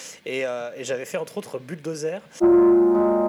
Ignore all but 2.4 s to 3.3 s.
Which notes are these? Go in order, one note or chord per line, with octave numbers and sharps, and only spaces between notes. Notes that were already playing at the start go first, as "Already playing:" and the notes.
Already playing: A#2 F#3 G#3
G#3